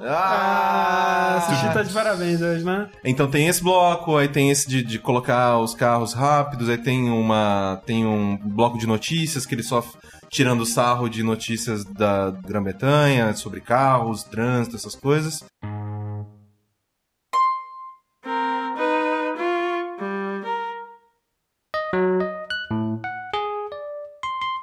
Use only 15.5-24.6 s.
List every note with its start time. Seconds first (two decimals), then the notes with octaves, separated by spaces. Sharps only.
15.63 G#2
17.33 C6
18.24 C4 A#4
18.77 D#4 B4
19.36 F4 C#6
19.99 G3
20.45 A#4
21.74 D#5
21.93 F#3
22.20 D#5
22.50 F#6
22.71 A2
23.04 F#5
23.34 G#4
23.72 D5
24.23 C6
24.42 C6